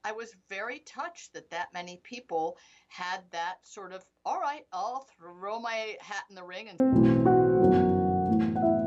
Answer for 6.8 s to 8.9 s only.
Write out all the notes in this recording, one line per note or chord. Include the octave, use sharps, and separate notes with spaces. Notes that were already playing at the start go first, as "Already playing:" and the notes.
Already playing: C4 C5
B1 A2 E3
F#4 F#5
G1 F#2 E3
A1 A2 E3
F#5
E4 E5